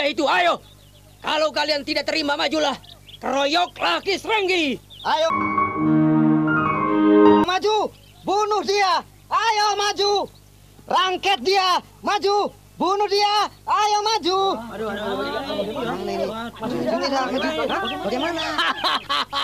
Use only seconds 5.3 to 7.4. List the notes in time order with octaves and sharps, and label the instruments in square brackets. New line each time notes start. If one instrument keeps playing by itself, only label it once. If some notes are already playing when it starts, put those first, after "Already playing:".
Already playing: [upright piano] C6 C#6
C#6
C#6
[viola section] D#3 A#3 D#4
[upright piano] F6
D#6
C#6
[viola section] G#3 D#4 G#4 C5 [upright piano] C6
[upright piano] A#5